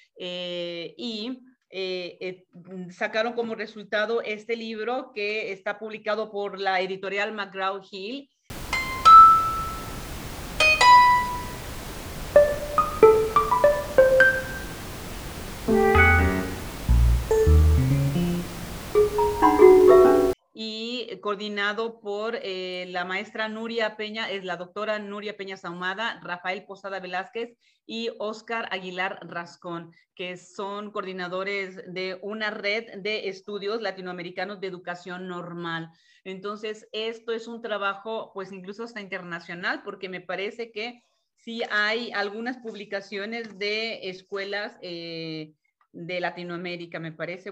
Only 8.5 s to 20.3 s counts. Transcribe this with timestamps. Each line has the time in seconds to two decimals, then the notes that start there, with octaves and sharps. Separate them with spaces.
8.73 C6
9.05 E6
10.60 D#5
10.81 B5
12.36 D5
12.78 D#6
13.03 A4
13.36 D6
13.51 B5
13.64 D5
13.98 C5
14.20 G6
15.68 A3 G4
15.95 E2 G#4 F#5
16.19 F#2
16.89 A#1
17.31 A4
17.47 D#2
17.78 C3
17.90 C#3
18.15 F3
18.95 G#4
19.18 A#5
19.42 D4 D#4 F#5 B5 C6
19.59 F#4 G#4
19.88 G4 B4 E5
20.05 C#4 D4